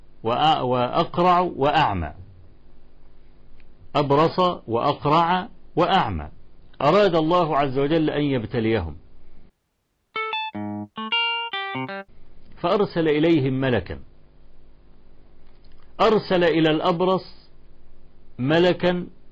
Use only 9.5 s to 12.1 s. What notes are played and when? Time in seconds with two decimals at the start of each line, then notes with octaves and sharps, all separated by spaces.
10.16 A4
10.33 A5
10.55 G#2
10.98 A3
11.12 A#4
11.53 G4
11.75 C3
11.89 G3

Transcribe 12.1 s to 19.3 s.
فأرسل إليهم ملكا. أرسل إلى الأبرص ملكا